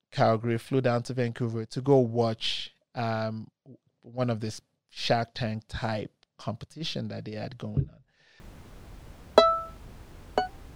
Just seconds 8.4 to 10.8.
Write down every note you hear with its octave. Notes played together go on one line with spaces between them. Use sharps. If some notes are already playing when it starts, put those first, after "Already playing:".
E5
F#5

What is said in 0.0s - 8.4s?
Calgary, flew down to Vancouver to go watch um, one of this Shark Tank type competition that they had going on.